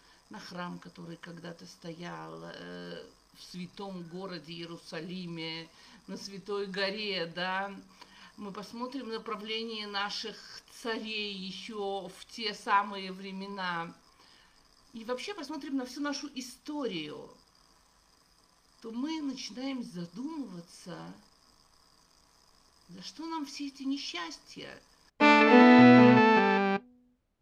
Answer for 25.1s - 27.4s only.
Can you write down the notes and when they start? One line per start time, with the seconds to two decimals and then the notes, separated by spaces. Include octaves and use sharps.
25.21 A3 D4
25.41 A4
25.50 B3
25.59 E4
25.78 B2
25.98 A3
26.17 A4
26.37 G3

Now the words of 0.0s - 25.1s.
на храм, который когда-то стоял э, в святом городе Иерусалиме, на Святой горе, да, мы посмотрим направление наших царей еще в те самые времена, и вообще посмотрим на всю нашу историю, то мы начинаем задумываться, за что нам все эти несчастья,